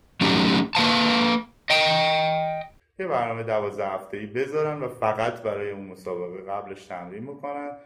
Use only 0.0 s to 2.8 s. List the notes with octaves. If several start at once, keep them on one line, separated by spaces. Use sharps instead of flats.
F#3 A3 C#4 D#4 G4
A#3 B4 F5 A5
D#5 G5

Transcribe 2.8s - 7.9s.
یه برنامه دوازده هفته ای بذارن و فقط برای اون مسابقه قبلش تمرین بکنن